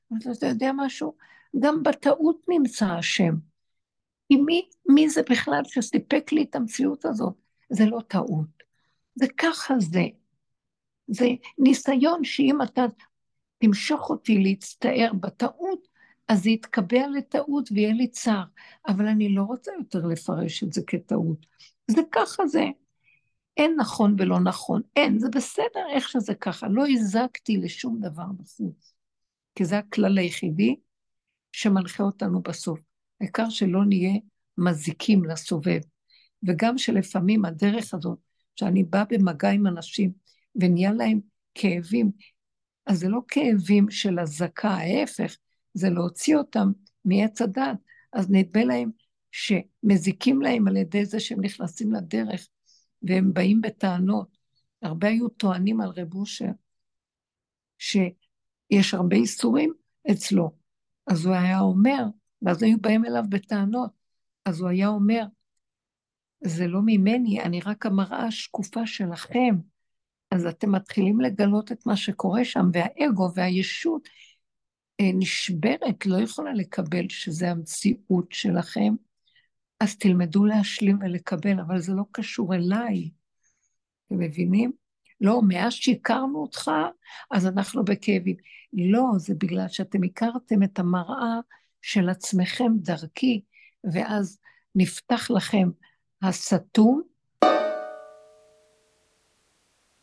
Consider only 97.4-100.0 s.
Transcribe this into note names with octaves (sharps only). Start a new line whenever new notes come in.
A4 D5 D#5 F#5 G5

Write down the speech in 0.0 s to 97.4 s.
אתה יודע משהו? גם בטעות נמצא השם. כי מי, מי זה בכלל שסיפק לי את המציאות הזאת? זה לא טעות. זה ככה זה. זה ניסיון שאם אתה תמשוך אותי להצטער בטעות, אז זה יתקבע לטעות ויהיה לי צער. אבל אני לא רוצה יותר לפרש את זה כטעות. זה ככה זה. אין נכון ולא נכון. אין, זה בסדר איך שזה ככה. לא הזקתי לשום דבר בחוץ. כי זה הכלל היחידי שמנחה אותנו בסוף. העיקר שלא נהיה מזיקים לסובב. וגם שלפעמים הדרך הזאת, שאני באה במגע עם אנשים ונהיה להם כאבים, אז זה לא כאבים של אזעקה, ההפך, זה להוציא אותם מעץ הדת. אז נדמה להם שמזיקים להם על ידי זה שהם נכנסים לדרך והם באים בטענות. הרבה היו טוענים על רב אושר, שיש הרבה איסורים אצלו. אז הוא היה אומר, ואז היו באים אליו בטענות, אז הוא היה אומר, זה לא ממני, אני רק המראה השקופה שלכם. אז אתם מתחילים לגלות את מה שקורה שם, והאגו והישות אה, נשברת, לא יכולה לקבל שזה המציאות שלכם, אז תלמדו להשלים ולקבל, אבל זה לא קשור אליי. אתם מבינים? לא, מאז שהכרנו אותך, אז אנחנו בכאבים. לא, זה בגלל שאתם הכרתם את המראה של עצמכם דרכי, ואז נפתח לכם הסתום,